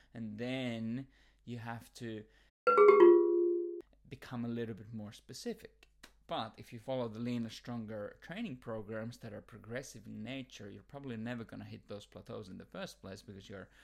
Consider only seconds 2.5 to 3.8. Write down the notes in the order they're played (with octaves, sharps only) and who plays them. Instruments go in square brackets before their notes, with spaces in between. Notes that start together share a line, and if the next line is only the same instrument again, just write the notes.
[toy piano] B4
G#4
G4
F4